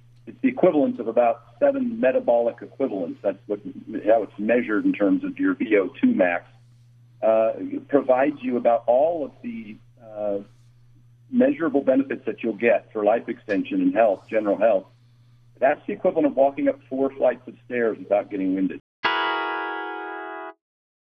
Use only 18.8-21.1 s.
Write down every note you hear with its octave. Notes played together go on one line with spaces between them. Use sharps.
E4 F#4 G#4 A#4 B4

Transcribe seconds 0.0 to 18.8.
It's the equivalent of about seven metabolic equivalents. That's what how it's measured in terms of your VO2 max. Uh, provides you about all of the uh, measurable benefits that you'll get for life extension and health, general health, that's the equivalent of walking up four flights of stairs without getting winded.